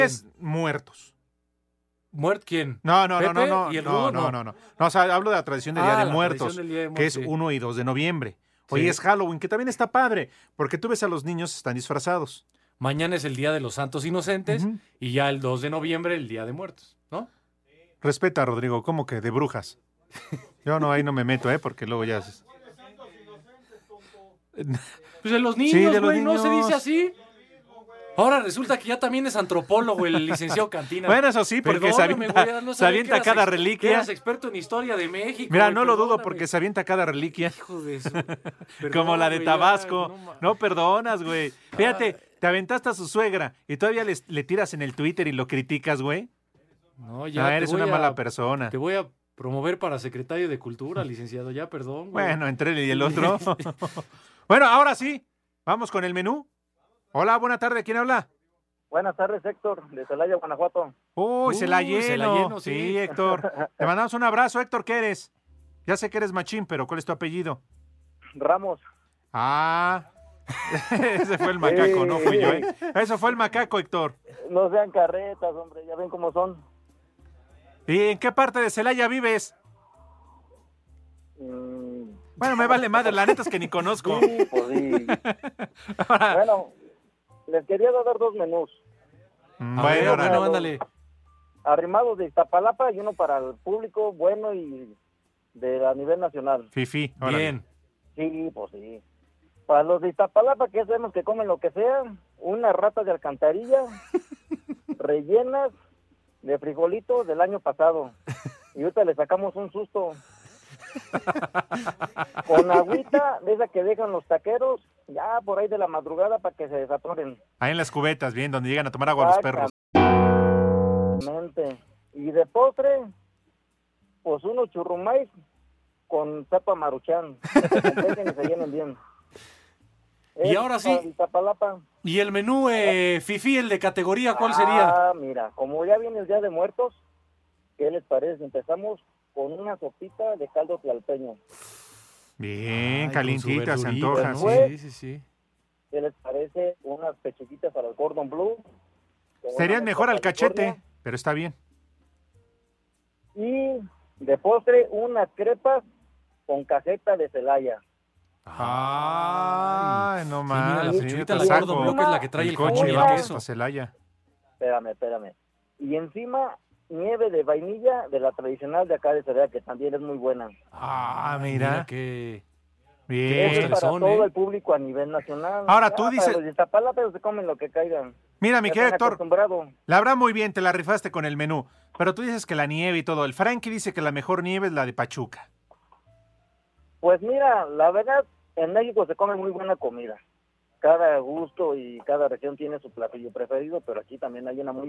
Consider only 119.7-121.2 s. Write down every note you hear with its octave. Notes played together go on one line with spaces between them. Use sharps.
F#2 B3 F#4 G5